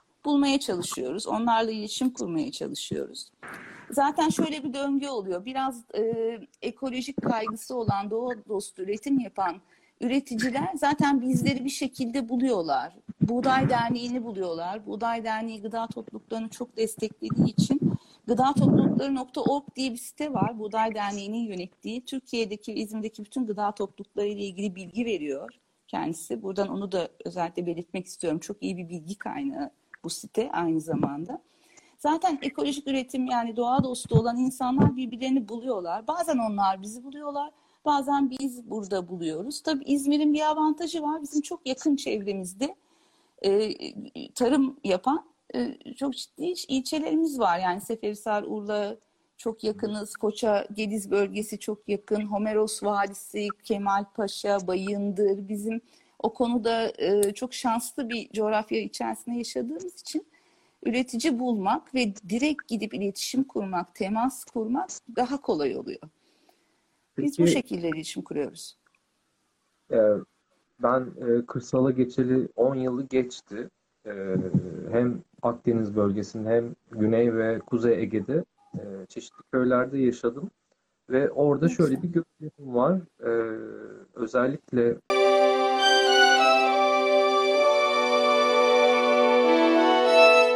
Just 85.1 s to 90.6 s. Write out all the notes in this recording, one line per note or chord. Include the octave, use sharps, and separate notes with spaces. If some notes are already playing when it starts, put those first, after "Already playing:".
Already playing: C4 G4 D5 D6
G5 G6
F#5 F#6
E5 E6
D5 D6
B3 F#4 A4
E4 E5
F#4 F#5
E5 E6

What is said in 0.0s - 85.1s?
bulmaya çalışıyoruz. Onlarla iletişim kurmaya çalışıyoruz. Zaten şöyle bir döngü oluyor. Biraz e, ekolojik kaygısı olan, doğa dostu üretim yapan üreticiler zaten bizleri bir şekilde buluyorlar. Buğday Derneği'ni buluyorlar. Buğday Derneği gıda topluluklarını çok desteklediği için gıda toplulukları.org diye bir site var. Buğday Derneği'nin yönettiği. Türkiye'deki, İzmir'deki bütün gıda toplulukları ile ilgili bilgi veriyor kendisi. Buradan onu da özellikle belirtmek istiyorum. Çok iyi bir bilgi kaynağı bu site aynı zamanda. Zaten ekolojik üretim yani doğa dostu olan insanlar birbirlerini buluyorlar. Bazen onlar bizi buluyorlar. Bazen biz burada buluyoruz. Tabii İzmir'in bir avantajı var. Bizim çok yakın çevremizde e, tarım yapan e, çok ciddi ilçelerimiz var. Yani Seferihisar, Urla çok yakınız. Foça, Gediz bölgesi çok yakın. Homeros Vadisi, Kemalpaşa, Bayındır. Bizim o konuda e, çok şanslı bir coğrafya içerisinde yaşadığımız için üretici bulmak ve direkt gidip iletişim kurmak, temas kurmak daha kolay oluyor. Biz bu şekilde iletişim kuruyoruz. e, ben e, kırsala geçeli 10 yılı geçti. E, hem Akdeniz bölgesinde hem Güney ve Kuzey Ege'de e, çeşitli köylerde yaşadım. Ve orada Ne şöyle bir gözlemim var. E, özellikle